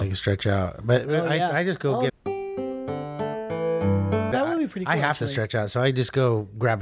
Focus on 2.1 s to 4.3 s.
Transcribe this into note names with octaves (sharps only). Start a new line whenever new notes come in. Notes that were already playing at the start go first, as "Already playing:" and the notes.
G4
C4
D3
A3
E3
G2
A3